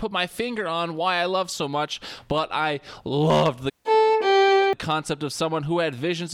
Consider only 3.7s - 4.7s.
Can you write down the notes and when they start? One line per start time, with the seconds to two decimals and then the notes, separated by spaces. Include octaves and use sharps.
3.87 A4
4.23 G4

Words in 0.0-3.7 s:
put my finger on why I love so much, but I loved the